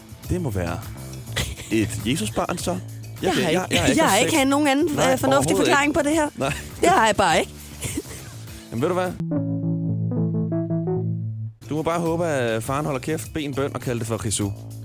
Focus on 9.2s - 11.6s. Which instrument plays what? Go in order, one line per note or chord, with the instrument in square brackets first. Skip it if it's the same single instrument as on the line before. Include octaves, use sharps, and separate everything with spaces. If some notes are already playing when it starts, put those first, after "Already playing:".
Already playing: [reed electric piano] E3
D4
A2 C#4
E3
A2
B3
E3 A3
A3
A2
E4
E3 E4
F#4
A2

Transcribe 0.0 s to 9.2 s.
det må være et Jesusbarn så. Jeg, kan- har ikke, jeg, jeg, har ikke haft nogen anden Nej, uh, fornuftig forklaring på det her. Nej. Det har jeg bare ikke. Jamen ved du hvad?